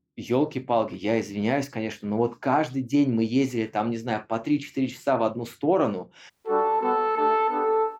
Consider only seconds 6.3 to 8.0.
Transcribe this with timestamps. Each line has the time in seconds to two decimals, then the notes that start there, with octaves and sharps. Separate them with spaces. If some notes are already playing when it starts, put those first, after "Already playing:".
6.46 G3 D4 F#4 A4
6.81 G3 B3 F#4 A4
7.16 A3 D4 G4 A4
7.49 B3 D4 G4 A4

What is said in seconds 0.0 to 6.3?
елки-палки, я извиняюсь, конечно, но вот каждый день мы ездили там, не знаю, по 3-4 часа в одну сторону,